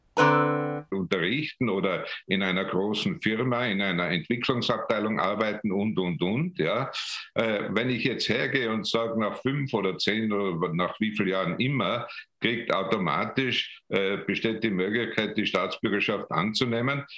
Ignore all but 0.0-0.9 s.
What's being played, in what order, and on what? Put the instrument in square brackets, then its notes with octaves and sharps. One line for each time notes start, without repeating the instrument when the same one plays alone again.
[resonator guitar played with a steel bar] D3 C4 B4 A#5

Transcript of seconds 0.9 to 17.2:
unterrichten oder in einer großen Firma, in einer Entwicklungsabteilung arbeiten und, und, und. Ja. Äh, wenn ich jetzt hergehe und sage, nach fünf oder zehn oder nach wie vielen Jahren immer, kriegt automatisch, äh, besteht die Möglichkeit, die Staatsbürgerschaft anzunehmen.